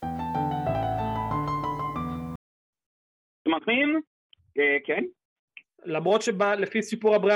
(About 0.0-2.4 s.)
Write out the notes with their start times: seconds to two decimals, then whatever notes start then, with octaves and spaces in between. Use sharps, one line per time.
0.02 E2 G5
0.19 A5
0.35 D3 G5
0.51 F#5
0.66 A1 E5
0.75 G5
0.83 F#5
0.98 A3 A5
1.16 B5
1.31 D3 C6
1.48 C6
1.63 D3 B5
1.79 C6
1.95 E2 D6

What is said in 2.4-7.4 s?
צמחים? אה, כן. למרות שלפי סיפור הבריאה